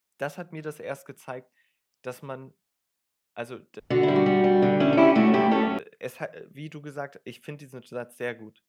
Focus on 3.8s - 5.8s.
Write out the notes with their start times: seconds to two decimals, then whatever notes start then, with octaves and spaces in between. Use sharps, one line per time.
3.90 D3 F#4
4.03 G3 E4
4.16 F#4
4.26 G3
4.44 G3
4.62 D3
4.80 C#4 E4
4.93 A4
4.97 C#4 E4 G4
5.15 A3 F#4 A4
5.34 F#2 E4 G4
5.51 C#4 A4 C#5